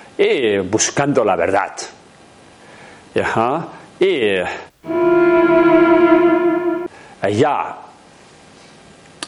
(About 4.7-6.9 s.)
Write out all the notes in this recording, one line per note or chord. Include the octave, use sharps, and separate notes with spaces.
E4 F4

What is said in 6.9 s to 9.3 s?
allá